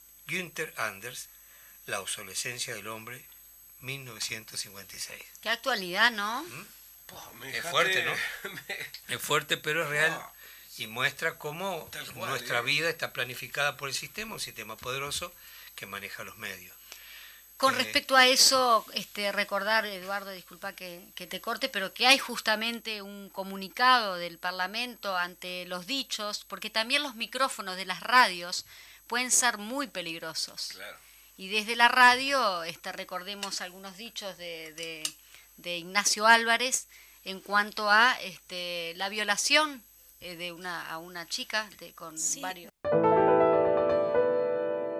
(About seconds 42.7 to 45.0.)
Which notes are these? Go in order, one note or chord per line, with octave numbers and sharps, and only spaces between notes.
D5
A2 E3 A3 B4
A4
E4
G4
B4
E5
D5
D5
D5
D5
B4